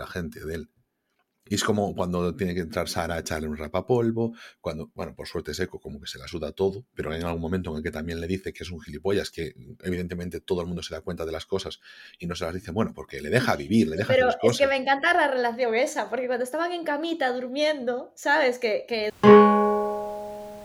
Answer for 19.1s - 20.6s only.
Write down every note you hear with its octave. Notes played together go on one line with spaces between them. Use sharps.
G#3 B4 C#5